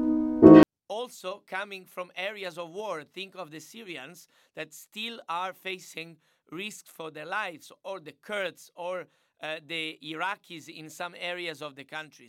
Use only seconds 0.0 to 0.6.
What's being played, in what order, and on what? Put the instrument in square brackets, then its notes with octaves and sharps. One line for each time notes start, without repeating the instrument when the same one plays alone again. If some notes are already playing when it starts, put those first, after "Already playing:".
Already playing: [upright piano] B3 D#4
E3 A3 D#4 F#4 C5